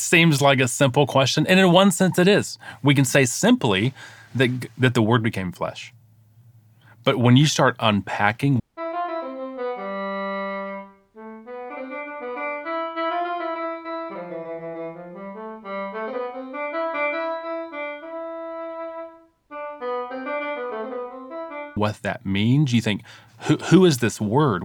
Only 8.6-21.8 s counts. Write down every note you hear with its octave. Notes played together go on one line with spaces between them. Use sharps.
E4
F4
E4
C4
C4
B3
G3
A3
B3
D4
C4
D4
D4
B3
D4
E4
E4
F4
F4
E4
E4
E4
G3
F3
E3
E3
E3
E3
F3
G3
A3
G3
A3
C4
B3
C4
D4
E4
D4
E4
E4
D4
E4
D4
B3
C4
D4
D4
B3
A3
C4
B3
C4
E4
D4